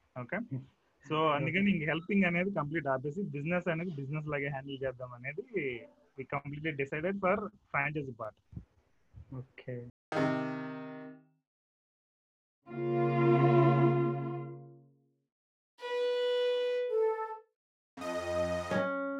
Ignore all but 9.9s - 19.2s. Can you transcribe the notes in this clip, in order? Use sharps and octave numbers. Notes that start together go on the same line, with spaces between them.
C3 D#3
C#3 A#3 F4
B4
A4
F2 D#5
C#4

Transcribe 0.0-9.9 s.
ఓకే. సో అందుకని ఇంక హెల్పింగ్ అనేది కంప్లీట్ ఆపేసి బిజినెస్ అనేది బిజినెస్ లాగే హ్యాండిల్ చేద్దాం అనేది we completely decided for franchisee part okay